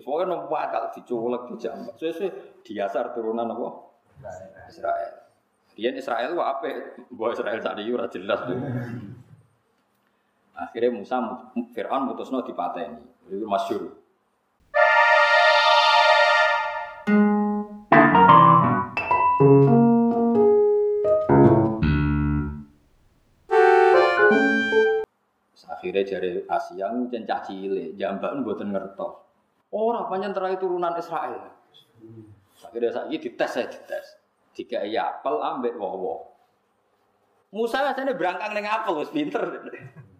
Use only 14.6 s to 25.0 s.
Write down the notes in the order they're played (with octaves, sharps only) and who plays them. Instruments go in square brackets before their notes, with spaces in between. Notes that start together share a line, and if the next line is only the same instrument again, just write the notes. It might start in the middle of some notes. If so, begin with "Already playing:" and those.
[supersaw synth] D5 D#5 F5 A5 A#5
[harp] G#3
[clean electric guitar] D3 D#3 A3 A#3 E4
F#2 A#4
C3 D#3 E3 D5 C6
G2 B2
[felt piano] E7
B5
C#3
A#3
A#3
G#4
D#5
C#2
A2
[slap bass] D2
[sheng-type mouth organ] F#4 G4 A4
[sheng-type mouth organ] F4 D5 [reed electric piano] C5
[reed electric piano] G#4 F#6
[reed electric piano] A3 C#4 [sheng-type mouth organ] G5
[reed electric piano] A4